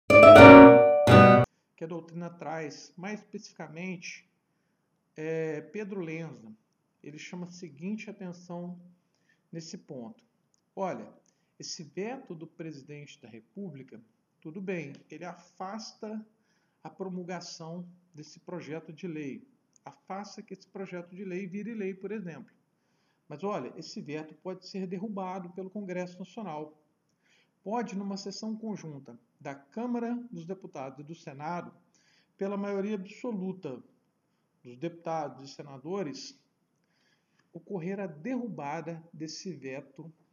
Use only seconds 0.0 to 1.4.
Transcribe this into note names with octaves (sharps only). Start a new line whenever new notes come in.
D5
E5
B2 F#3 A#3 C#4 D5 F#5
B2 G3 B3